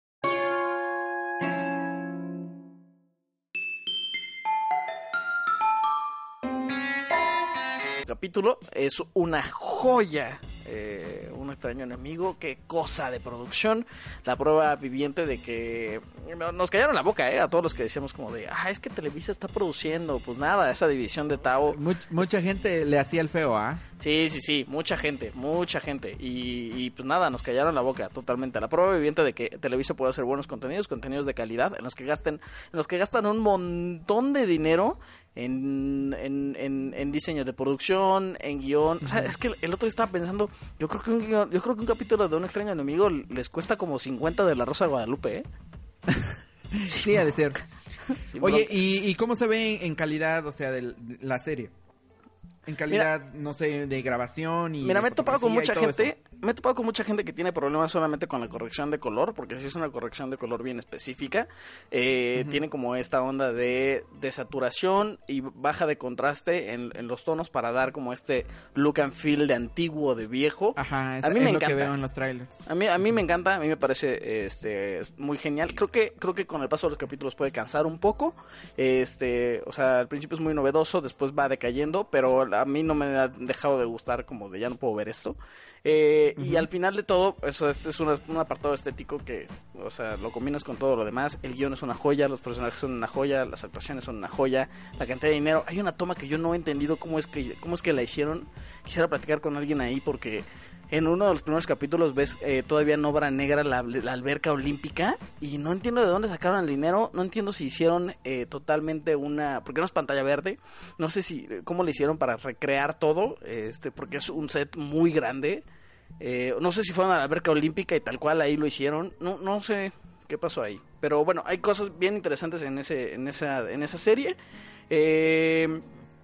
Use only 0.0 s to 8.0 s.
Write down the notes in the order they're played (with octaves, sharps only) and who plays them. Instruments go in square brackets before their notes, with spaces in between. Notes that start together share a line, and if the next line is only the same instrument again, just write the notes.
[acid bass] F4 [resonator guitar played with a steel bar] C#5 [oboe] G#5
[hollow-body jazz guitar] F3 C#4 E4
[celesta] E7
G7
C7
A5
F#5
E5
F6
E6
A5
D6
[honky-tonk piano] C4
[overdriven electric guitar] C#4
[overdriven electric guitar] F4 [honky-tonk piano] E5 B5 A6
[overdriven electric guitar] C4
C#4 G#4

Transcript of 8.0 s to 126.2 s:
capítulo. Es una joya. eh, extraño enemigo. Qué cosa de producción. La prueba viviente de que no- nos callaron la boca, eh, a todos los que decíamos como de, ah, es que Televisa está produciendo. Pues nada, esa división de Tao. Much- mucha gente le hacía el feo, ¿ah? Sí, sí, sí, mucha gente, mucha gente. Y, y, pues nada, nos callaron la boca totalmente. La prueba viviente de que Televisa puede hacer buenos contenidos, contenidos de calidad, en los que gasten, en los que gastan un montón de dinero en, en, en, en diseño de producción, en guion. O sea, es que el otro estaba pensando, yo creo que un guión- yo creo que un capítulo de un extraño enemigo les cuesta como 50 de la Rosa de Guadalupe, ¿eh? Sí, ha de ser. Oye. ¿y, y cómo se ve en, calidad, o sea, de la serie? En calidad, no sé, de grabación y... Mira, me he topado con mucha gente, me he topado con mucha gente que tiene problemas solamente con la corrección de color, porque si es una corrección de color bien específica, eh, tiene como esta onda de, de saturación y baja de contraste en, en los tonos para dar como este look and feel de antiguo, de viejo. Ajá, es, a mí es me lo que encanta. veo en los trailers. A mí, a mí me encanta, a mí me parece este muy genial. Creo que, creo que con el paso de los capítulos puede cansar un poco. Este, o sea, al principio es muy novedoso, después va decayendo, pero a mí no me ha dejado de gustar como de ya no puedo ver esto. Eh, Y al final de todo, eso es, es un apartado estético que, o sea, lo combinas con todo lo demás. El guion es una joya, los personajes son una joya, las actuaciones son una joya, la cantidad de dinero. Hay una toma que yo no he entendido cómo es que, cómo es que la hicieron. Quisiera platicar con alguien ahí porque en uno de los primeros capítulos ves eh, todavía en obra negra la, la alberca olímpica y no entiendo de dónde sacaron el dinero, no entiendo si hicieron eh, totalmente una, porque no es pantalla verde, no sé si cómo le hicieron para recrear todo, este, porque es un set muy grande, eh, no sé si fueron a la alberca olímpica y tal cual ahí lo hicieron, no, no sé qué pasó ahí, pero bueno, hay cosas bien interesantes en ese, en esa, en esa serie. Eh,